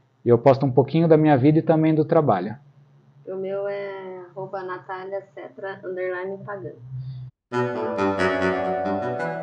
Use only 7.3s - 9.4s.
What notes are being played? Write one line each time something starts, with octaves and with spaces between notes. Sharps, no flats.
B2 B4 D5
A2
B4 D5
G2
F#2 C#5 E5
F#2
D5 F#5
F#2
G2
B2
E3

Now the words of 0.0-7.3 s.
e eu posto um pouquinho da minha vida e também do trabalho. O meu é arroba Natália Cetra, underline pagando.